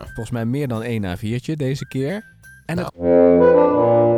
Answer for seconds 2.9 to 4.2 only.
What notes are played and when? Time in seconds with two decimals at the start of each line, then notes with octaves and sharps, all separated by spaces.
2.97 F2
3.40 B4
3.53 D4
3.70 A#2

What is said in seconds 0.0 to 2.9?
Volgens mij meer dan één A4'tje deze keer. En het Nou.